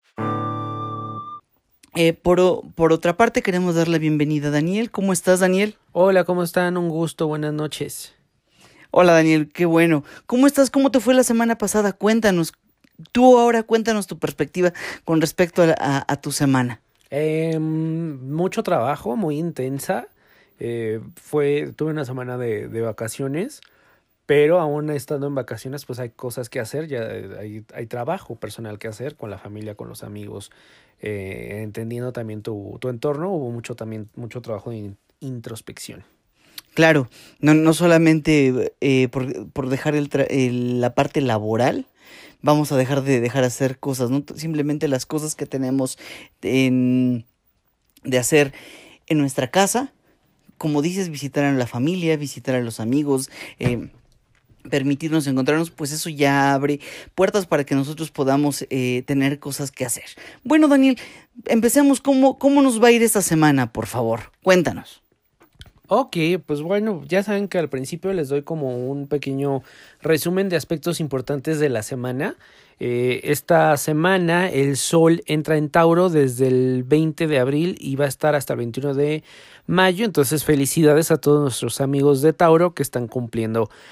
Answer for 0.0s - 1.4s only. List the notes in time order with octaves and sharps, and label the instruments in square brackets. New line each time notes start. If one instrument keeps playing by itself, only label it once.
[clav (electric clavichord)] A2 D3 B3 [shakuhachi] D6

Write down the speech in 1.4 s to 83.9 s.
Eh, por, por otra parte, queremos dar la bienvenida a Daniel. ¿Cómo estás, Daniel? Hola, ¿cómo están? Un gusto, buenas noches. Hola Daniel, qué bueno. ¿Cómo estás? ¿Cómo te fue la semana pasada? Cuéntanos. Tú ahora cuéntanos tu perspectiva con respecto a, tu semana. Eh, mucho trabajo, muy intensa. Eh, fue, tuve una semana de, vacaciones, pero aún estando en vacaciones, pues hay cosas que hacer, ya hay, hay trabajo personal que hacer con la familia, con los amigos, eh, entendiendo también tu, tu entorno. Hubo mucho también mucho trabajo de introspección. Claro, no, no solamente eh, por, por, dejar el la parte laboral, vamos a dejar de dejar hacer cosas, ¿no? Simplemente las cosas que tenemos en, de hacer en nuestra casa, como dices, visitar a la familia, visitar a los amigos, eh, permitirnos encontrarnos, pues eso ya abre puertas para que nosotros podamos eh, tener cosas que hacer. Bueno, Daniel, empecemos. ¿Cómo, ¿Cómo nos va a ir esta semana, por favor? Cuéntanos. Ok, pues bueno, ya saben que al principio les doy como un pequeño resumen de aspectos importantes de la semana. Eh, esta semana el sol entra en Tauro desde el 20 de abril y va a estar hasta el 21 de mayo. Entonces felicidades a todos nuestros amigos de Tauro que están cumpliendo